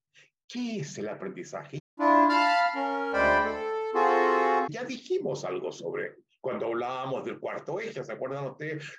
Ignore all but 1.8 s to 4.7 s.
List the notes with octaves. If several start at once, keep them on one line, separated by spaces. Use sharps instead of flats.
D4 E4 F4
F5 A5 B5 F6
C#4 A#4
D2 G#3 C5 D5 G5 B5
A4
C4 F4 F#4 G#4 A4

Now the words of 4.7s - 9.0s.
Ya dijimos algo sobre cuando hablábamos del cuarto eje, ¿se acuerdan ustedes?